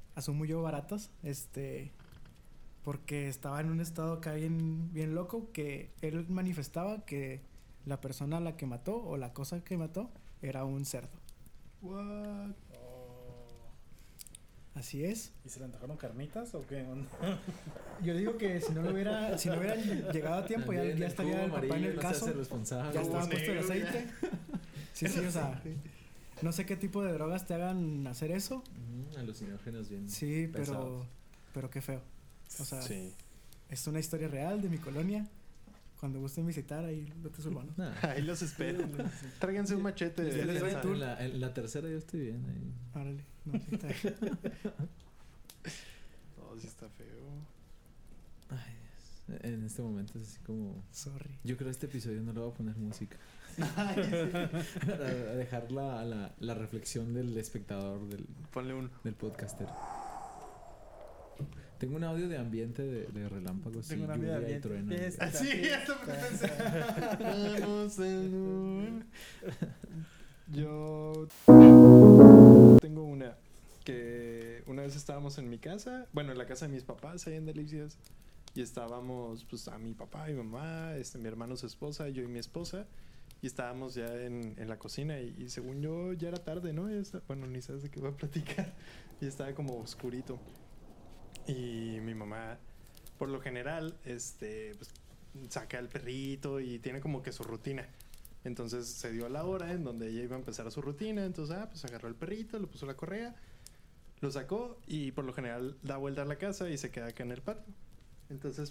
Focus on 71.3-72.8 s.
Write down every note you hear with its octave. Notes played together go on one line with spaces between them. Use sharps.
B2 B3 D#4
B2
B2
G#3
G#3 A3 C#4
B2
B2